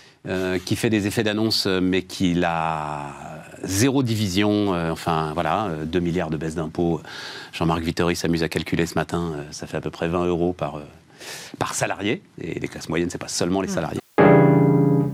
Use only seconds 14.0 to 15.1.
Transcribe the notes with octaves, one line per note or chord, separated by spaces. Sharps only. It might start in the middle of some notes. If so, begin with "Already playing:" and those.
C#3 E3 G3 C#4 D4 G#4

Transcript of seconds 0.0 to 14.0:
euh, qui fait des effets d'annonce, mais qui a zéro division. euh, enfin, voilà, euh, 2 milliards de baisse d'impôts. Jean-Marc Vittori s'amuse à calculer ce matin. euh, ça fait à peu près 20 euros par, euh, par salarié. Et les classes moyennes, c'est pas seulement les salariés.